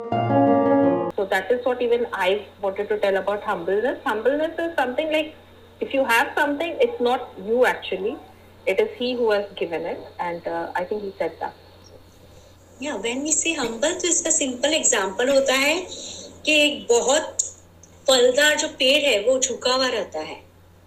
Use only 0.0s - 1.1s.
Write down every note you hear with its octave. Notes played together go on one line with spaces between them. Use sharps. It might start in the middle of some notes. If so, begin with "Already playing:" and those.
Already playing: A#3
A#2 F5
C#4
A#3
C#4
F3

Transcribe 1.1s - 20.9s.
So that is what even I wanted to tell about humbleness. Humbleness is something like if you have something, it's not you actually. It is he who has given it, and uh, I think he said that. या when we say humble तो इसका simple example होता है कि एक बहुत फलदार जो पेड़ है वो झुका हुआ रहता है